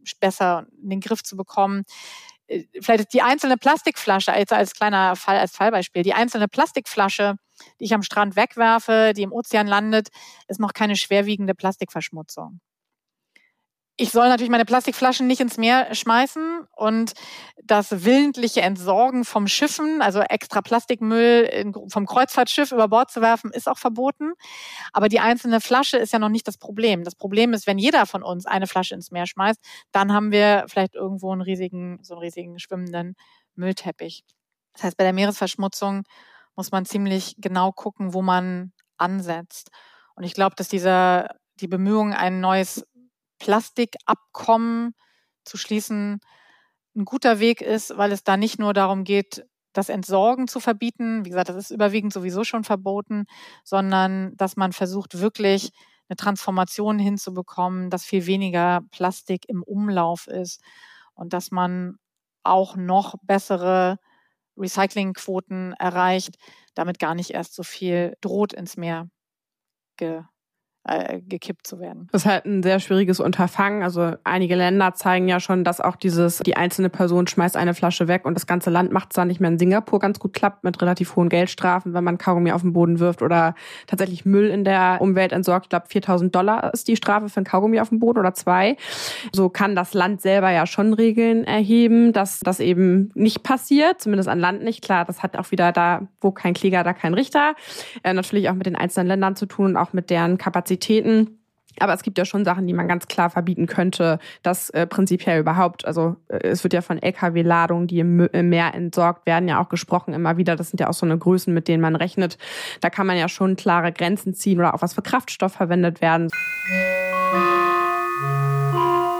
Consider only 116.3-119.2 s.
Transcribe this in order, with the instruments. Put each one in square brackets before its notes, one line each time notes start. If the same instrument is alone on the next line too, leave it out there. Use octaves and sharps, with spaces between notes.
[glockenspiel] F#6 C7 D#7
[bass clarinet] F#3 [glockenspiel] B6 D#7
[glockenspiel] C#6
[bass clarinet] F4 [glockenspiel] D#6 A6 D#7
[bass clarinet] C#3
[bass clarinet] F4 [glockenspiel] B5 C6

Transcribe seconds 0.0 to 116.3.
besser in den Griff zu bekommen. Äh, vielleicht die einzelne Plastikflasche, jetzt als kleiner Fall, als Fallbeispiel, die einzelne Plastikflasche, die ich am Strand wegwerfe, die im Ozean landet, ist noch keine schwerwiegende Plastikverschmutzung ich soll natürlich meine Plastikflaschen nicht ins Meer schmeißen und das willentliche Entsorgen vom Schiffen, also extra Plastikmüll vom Kreuzfahrtschiff über Bord zu werfen, ist auch verboten. Aber die einzelne Flasche ist ja noch nicht das Problem. Das Problem ist, wenn jeder von uns eine Flasche ins Meer schmeißt, dann haben wir vielleicht irgendwo einen riesigen, so einen riesigen schwimmenden Müllteppich. Das heißt, bei der Meeresverschmutzung muss man ziemlich genau gucken, wo man ansetzt. Und ich glaube, dass dieser, die Bemühungen, ein neues Plastikabkommen zu schließen, ein guter Weg ist, weil es da nicht nur darum geht, das Entsorgen zu verbieten. Wie gesagt, das ist überwiegend sowieso schon verboten, sondern dass man versucht, wirklich eine Transformation hinzubekommen, dass viel weniger Plastik im Umlauf ist und dass man auch noch bessere Recyclingquoten erreicht, damit gar nicht erst so viel droht ins Meer äh, gekippt zu werden. Das ist halt ein sehr schwieriges Unterfangen. Also einige Länder zeigen ja schon, dass auch dieses, die einzelne Person schmeißt eine Flasche weg und das ganze Land macht es dann nicht mehr in Singapur ganz gut klappt mit relativ hohen Geldstrafen, wenn man Kaugummi auf den Boden wirft oder tatsächlich Müll in der Umwelt entsorgt. Ich glaube, 4000 Dollar ist die Strafe für ein Kaugummi auf dem Boden oder zwei. So kann das Land selber ja schon Regeln erheben, dass das eben nicht passiert, zumindest an Land nicht. Klar, das hat auch wieder da, wo kein Kläger, da kein Richter. Äh, natürlich auch mit den einzelnen Ländern zu tun und auch mit deren Kapazität Kapazitäten. Aber es gibt ja schon Sachen, die man ganz klar verbieten könnte, das äh, prinzipiell überhaupt. Also äh, es wird ja von Lkw-Ladungen, die im, im, Meer entsorgt werden, ja auch gesprochen immer wieder. Das sind ja auch so eine Größen, mit denen man rechnet. Da kann man ja schon klare Grenzen ziehen oder auch was für Kraftstoff verwendet werden